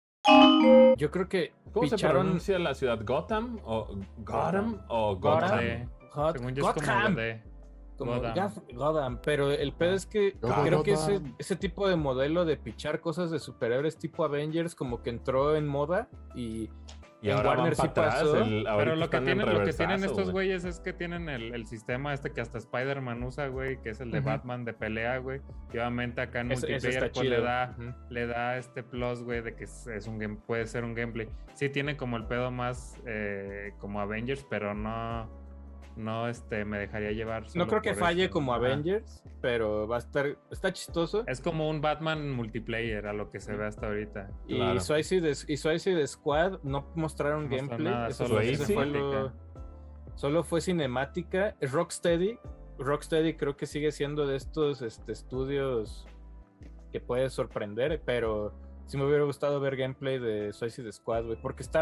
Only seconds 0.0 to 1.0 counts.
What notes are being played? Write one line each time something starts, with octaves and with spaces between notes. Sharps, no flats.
C4 D4 D#5 G5 G#5
D#4
A#3 C5